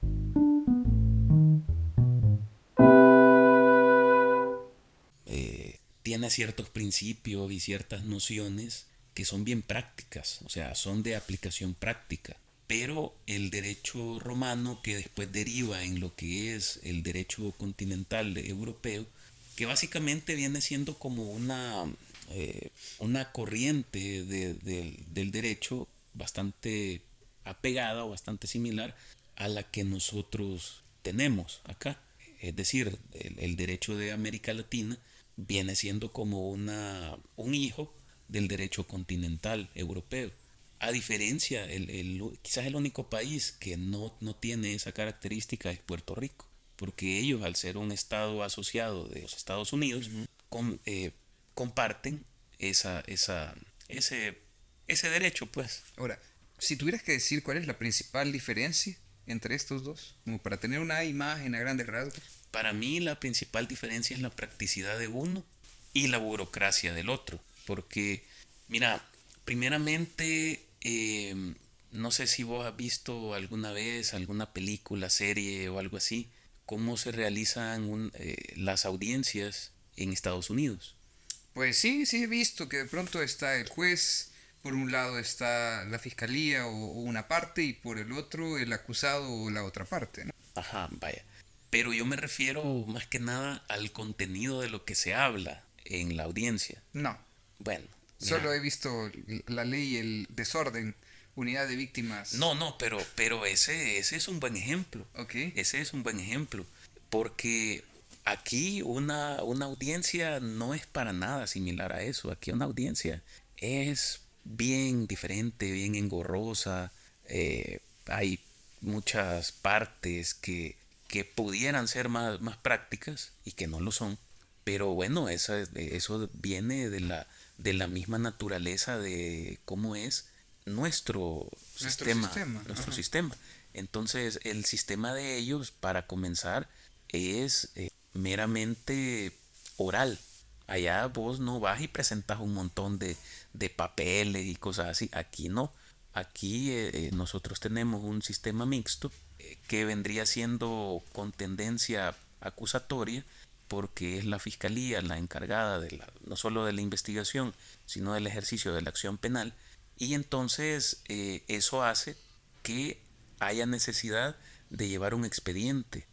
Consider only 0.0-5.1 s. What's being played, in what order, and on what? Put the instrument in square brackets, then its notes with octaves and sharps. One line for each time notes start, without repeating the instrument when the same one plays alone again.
[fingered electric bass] G#1
D4
B3
A1
D#3
E2
B2
G#2
[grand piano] C3 [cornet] B4